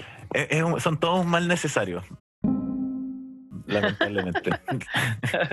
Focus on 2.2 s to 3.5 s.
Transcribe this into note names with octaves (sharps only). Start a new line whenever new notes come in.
G#3 A#3 C4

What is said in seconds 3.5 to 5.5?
lamentablemente.